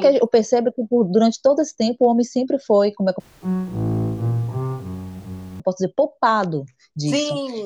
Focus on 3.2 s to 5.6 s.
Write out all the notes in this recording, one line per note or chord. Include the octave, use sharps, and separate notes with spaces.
F#3
A1
A#2
C3
F#2
F#2